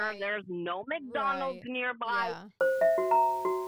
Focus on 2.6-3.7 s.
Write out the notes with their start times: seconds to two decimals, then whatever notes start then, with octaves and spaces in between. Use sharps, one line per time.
2.61 C5
2.81 E5
2.98 F#4
3.11 A#5
3.45 F#4